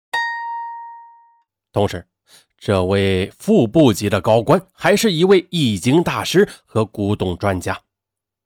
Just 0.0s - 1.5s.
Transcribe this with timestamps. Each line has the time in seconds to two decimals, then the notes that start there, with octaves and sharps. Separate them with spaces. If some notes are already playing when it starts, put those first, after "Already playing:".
0.13 A#5